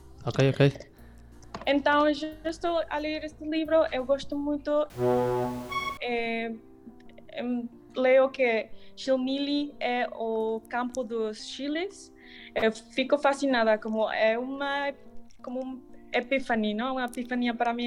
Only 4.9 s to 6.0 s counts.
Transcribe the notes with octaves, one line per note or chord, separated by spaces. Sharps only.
B2
C#6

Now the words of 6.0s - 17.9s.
eh, em, leio que Chilmili é o campo dos chiles. Eu fico fascinada, como é uma como uma epifania, não? Uma epifania para mim.